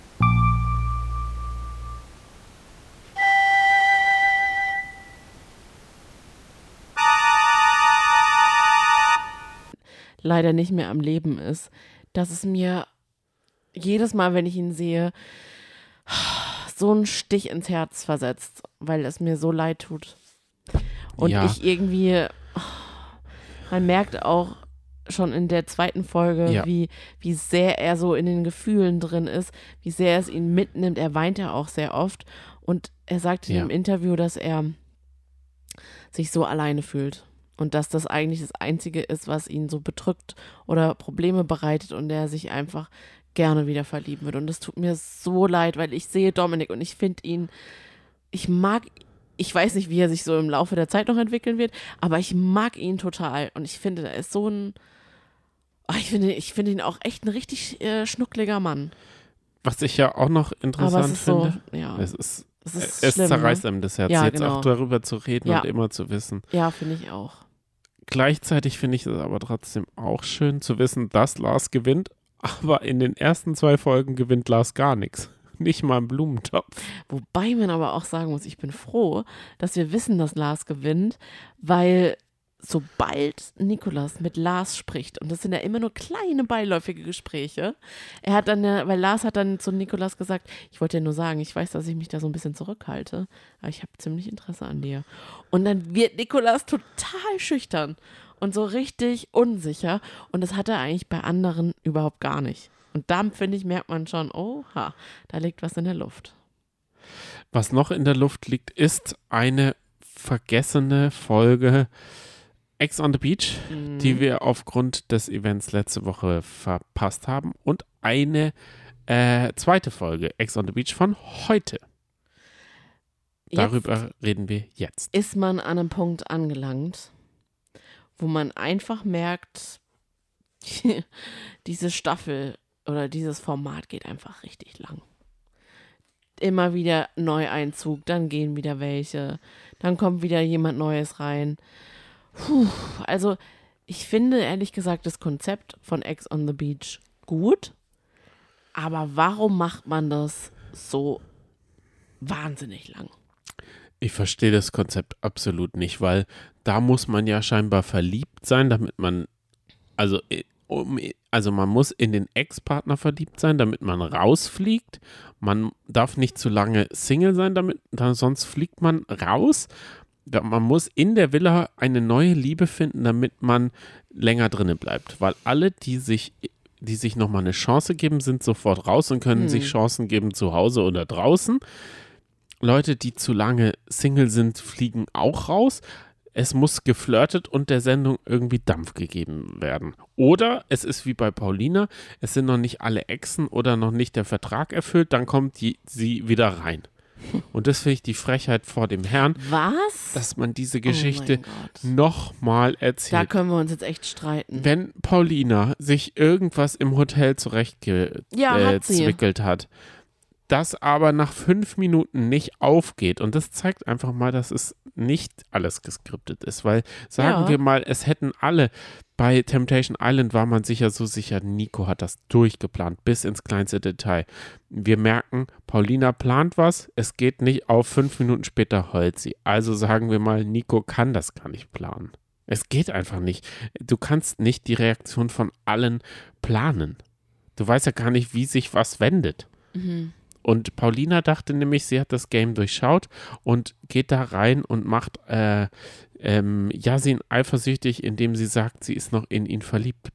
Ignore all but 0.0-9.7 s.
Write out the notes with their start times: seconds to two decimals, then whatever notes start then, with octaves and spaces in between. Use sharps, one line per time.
0.21 A#1 D6
3.18 G5 B6
6.97 A5 A#5 D6 D#6 F#6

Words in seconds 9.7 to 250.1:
leider nicht mehr am Leben ist, dass es mir jedes Mal, wenn ich ihn sehe, so einen Stich ins Herz versetzt, weil es mir so leid tut. Und Ja. ich irgendwie, man merkt auch schon in der zweiten Folge, Ja. wie, wie sehr er so in den Gefühlen drin ist, wie sehr es ihn mitnimmt. Er weint ja auch sehr oft. Und er sagt in Ja. dem Interview, dass er sich so alleine fühlt. Und dass das eigentlich das Einzige ist, was ihn so bedrückt oder Probleme bereitet und er sich einfach gerne wieder verlieben wird. Und das tut mir so leid, weil ich sehe Dominik und ich finde ihn, ich mag, ich weiß nicht, wie er sich so im Laufe der Zeit noch entwickeln wird, aber ich mag ihn total. Und ich finde, er ist so ein, oh, ich finde, ich finde ihn auch echt ein richtig äh, schnuckliger Mann. Was ich ja auch noch interessant es ist so, finde, ja, es ist, es ist es schlimm, zerreißt ne? einem das Herz, Ja, jetzt genau. auch darüber zu reden Ja. und immer zu wissen. Ja, finde ich auch. Gleichzeitig finde ich es aber trotzdem auch schön zu wissen, dass Lars gewinnt, aber in den ersten zwei Folgen gewinnt Lars gar nichts. Nicht mal einen Blumentopf. Wobei man aber auch sagen muss, ich bin froh, dass wir wissen, dass Lars gewinnt, weil sobald Nikolas mit Lars spricht, und das sind ja immer nur kleine beiläufige Gespräche, er hat dann, weil Lars hat dann zu Nikolas gesagt, ich wollte ja nur sagen, ich weiß, dass ich mich da so ein bisschen zurückhalte, aber ich habe ziemlich Interesse an dir. Und dann wird Nikolas total schüchtern und so richtig unsicher und das hat er eigentlich bei anderen überhaupt gar nicht. Und da, finde ich, merkt man schon, oha, da liegt was in der Luft. Was noch in der Luft liegt, ist eine vergessene Folge Ex on the Beach, Mhm. die wir aufgrund des Events letzte Woche verpasst haben. Und eine äh, zweite Folge Ex on the Beach von heute. Darüber reden wir jetzt. Jetzt ist man an einem Punkt angelangt, wo man einfach merkt, diese Staffel oder dieses Format geht einfach richtig lang. Immer wieder Neueinzug, dann gehen wieder welche, dann kommt wieder jemand Neues rein. Puh, also ich finde ehrlich gesagt das Konzept von Ex on the Beach gut, aber warum macht man das so wahnsinnig lang? Ich verstehe das Konzept absolut nicht, weil da muss man ja scheinbar verliebt sein, damit man, also, äh, um, also man muss in den Ex-Partner verliebt sein, damit man rausfliegt. Man darf nicht zu lange Single sein, damit, dann, sonst fliegt man raus. Man muss in der Villa eine neue Liebe finden, damit man länger drinnen bleibt. Weil alle, die sich, die sich nochmal eine Chance geben, sind sofort raus und können sich Chancen geben zu Hause oder draußen. Leute, die zu lange Single sind, fliegen auch raus. Es muss geflirtet und der Sendung irgendwie Dampf gegeben werden. Oder es ist wie bei Paulina, es sind noch nicht alle Exen oder noch nicht der Vertrag erfüllt, dann kommt die, sie wieder rein. Und das finde ich die Frechheit vor dem Herrn, Was? dass man diese Geschichte Oh nochmal Da erzählt. können wir uns jetzt echt streiten. Wenn Paulina sich irgendwas im Hotel Ja, hat zurechtgezwickelt hat, das aber nach fünf Minuten nicht aufgeht. Und das zeigt einfach mal, dass es nicht alles geskriptet ist. Weil, sagen Ja. wir mal, es hätten alle, bei Temptation Island war man sicher so sicher, Nico hat das durchgeplant, bis ins kleinste Detail. Wir merken, Paulina plant was, es geht nicht auf, fünf Minuten später heult sie. Also sagen wir mal, Nico kann das gar nicht planen. Es geht einfach nicht. Du kannst nicht die Reaktion von allen planen. Du weißt ja gar nicht, wie sich was wendet. Und Paulina dachte nämlich, sie hat das Game durchschaut und geht da rein und macht äh, ähm, Yasin eifersüchtig, indem sie sagt, sie ist noch in ihn verliebt.